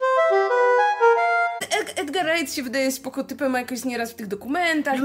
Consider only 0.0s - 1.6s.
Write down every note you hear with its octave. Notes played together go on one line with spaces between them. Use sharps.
C5
E5
G4
B4
G#5
A#4
F5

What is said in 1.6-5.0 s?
Ed, Ed, Edgar Wright się wydaje spoko typem, a jakoś nieraz w tych dokumentach, No